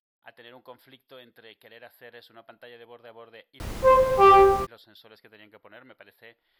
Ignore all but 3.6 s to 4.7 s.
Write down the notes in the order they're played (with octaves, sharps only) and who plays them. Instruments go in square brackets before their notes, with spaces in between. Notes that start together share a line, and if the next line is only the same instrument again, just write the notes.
[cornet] C5
G4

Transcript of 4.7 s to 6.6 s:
los sensores que tenían que poner. Me parece